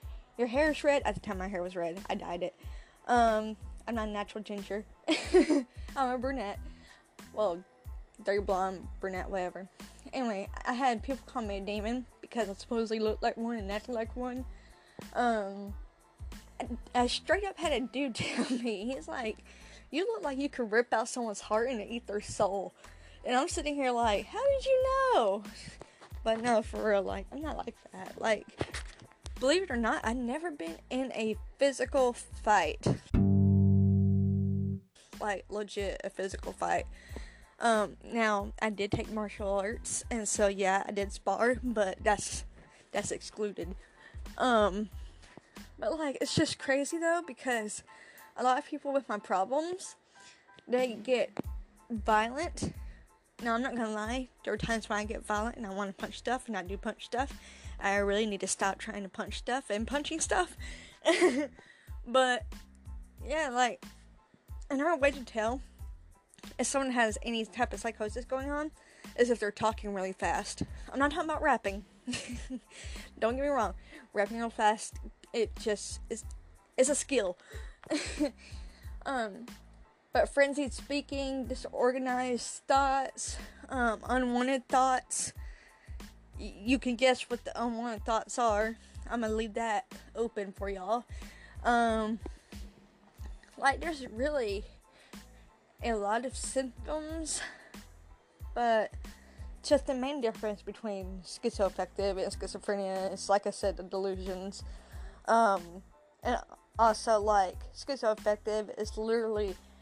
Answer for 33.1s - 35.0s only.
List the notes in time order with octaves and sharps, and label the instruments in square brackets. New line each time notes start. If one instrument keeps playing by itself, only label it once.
[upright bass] G2 D3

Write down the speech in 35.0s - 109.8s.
Like, legit, a physical fight. Um, now, I did take martial arts, and so yeah, I did spar, but that's, that's excluded. Um, but like, it's just crazy though, because a lot of people with my problems, they get violent. Now, I'm not gonna lie, there are times when I get violent and I want to punch stuff, and I do punch stuff. I really need to stop trying to punch stuff and punching stuff. but, yeah, like, another way to tell if someone has any type of psychosis going on is if they're talking really fast. I'm not talking about rapping. Don't get me wrong, rapping real fast, it just is, is a skill. um, but frenzied speaking, disorganized thoughts, um, unwanted thoughts. Y- you can guess what the unwanted thoughts are. I'm gonna leave that open for y'all. Um, like, there's really a lot of symptoms, but just the main difference between schizoaffective and schizophrenia is, like I said, the delusions. Um, and also, like, schizoaffective is literally